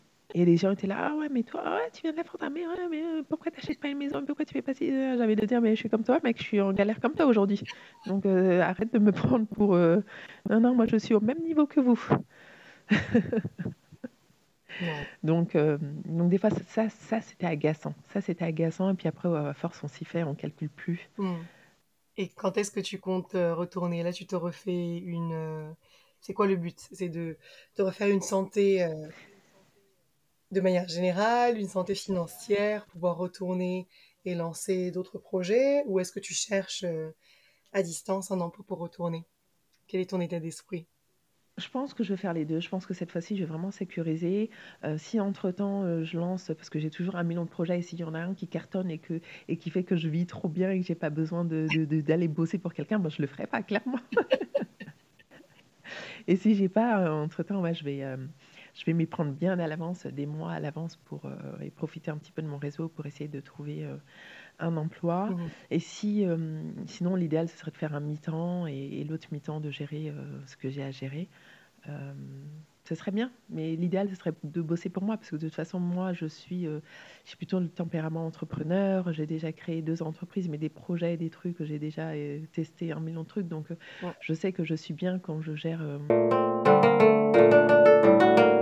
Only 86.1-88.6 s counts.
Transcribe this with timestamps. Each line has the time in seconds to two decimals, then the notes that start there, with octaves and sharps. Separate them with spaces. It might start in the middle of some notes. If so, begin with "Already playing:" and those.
Already playing: A#2 A3 A#3
86.31 C4
86.65 D3 G3 C4
86.83 A#3
87.00 A3
87.34 A#2 A3 A#3
87.51 D4
87.69 D4
87.85 A4
88.03 A2 G3
88.20 F#4
88.37 A#3